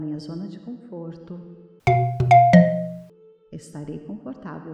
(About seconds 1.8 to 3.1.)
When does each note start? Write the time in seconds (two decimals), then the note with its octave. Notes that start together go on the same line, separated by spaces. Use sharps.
1.87 B2 F5
2.20 B2
2.31 F5
2.53 F3 D#5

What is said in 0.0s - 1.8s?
minha zona de conforto,